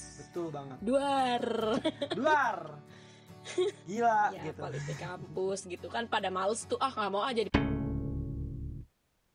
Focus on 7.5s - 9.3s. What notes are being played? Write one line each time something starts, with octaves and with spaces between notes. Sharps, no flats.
D1 C#2 A3 C#4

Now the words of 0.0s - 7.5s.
betul banget Duar. luar gila ya, gitu politik kampus gitu kan pada males tuh ah nggak mau aja jadi